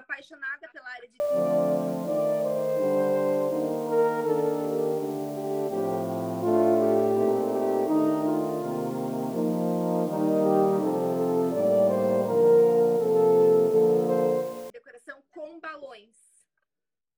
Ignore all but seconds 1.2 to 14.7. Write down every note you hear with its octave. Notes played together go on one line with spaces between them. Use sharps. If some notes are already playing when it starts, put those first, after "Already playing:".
Already playing: D5
D3 F3 A3 C4
D#3 A3 D#4 D5
C5
D3 G3 D4
D#3 A#3 D#4
A#4
D#3 A#3 D4 A4
G4
D3 A3 D4
G4
A2 F3 C4 G4
A2 A3 D4 F4
G4
A#2 A3 C4 D#4
G4
D#3 A3 D4 D#4
F4
C3 D#3 A#3
F3 A#3 D#4
D#3 G3 A#3 D#4
G4
C3 F3 C4 A4
A4
A2 G3 A#3 D#4 D5
C5
D3 F3 A#3 A#4
C3 F3 A#3 A4
D3 F3 A#3 A4
C5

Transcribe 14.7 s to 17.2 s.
decoração com balões.